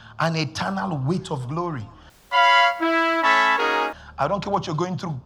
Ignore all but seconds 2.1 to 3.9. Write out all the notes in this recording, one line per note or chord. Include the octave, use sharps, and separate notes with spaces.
C#5 F5 B5
E4
A3 C#4 C#5 E5 A5 B5
A#3 C#4 D#4 F#4 G#4 A#4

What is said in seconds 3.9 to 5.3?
I don't care what you're going through.